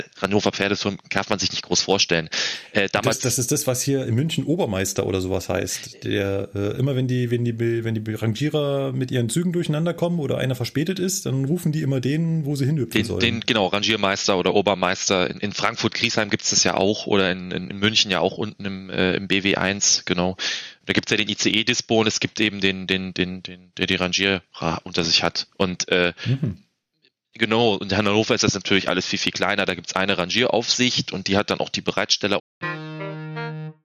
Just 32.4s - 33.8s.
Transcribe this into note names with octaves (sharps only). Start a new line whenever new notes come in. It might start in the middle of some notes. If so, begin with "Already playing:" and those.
D#3 F3
G3
A#3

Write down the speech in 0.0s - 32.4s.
äh, Hannover Pferdesturm darf man sich nicht groß vorstellen. Äh, damals, Das, das ist das, was hier in München Obermeister oder sowas heißt. Der äh, immer wenn die wenn die wenn die Rangierer mit ihren Zügen durcheinander kommen oder einer verspätet ist, dann rufen die immer den, wo sie hinhüpfen Den, sollen. den, genau, Rangiermeister oder Obermeister. In, in Frankfurt, Griesheim gibt's das ja auch oder in, in, in München ja auch unten im, äh, im BW1, genau. Da gibt's ja den ICE-Dispo und es gibt eben den, den, den, den, der die Rangierer unter sich hat. Und äh, Mhm. Genau, und in Hannover ist das natürlich alles viel, viel kleiner. Da gibt's eine Rangieraufsicht und die hat dann auch die Bereitsteller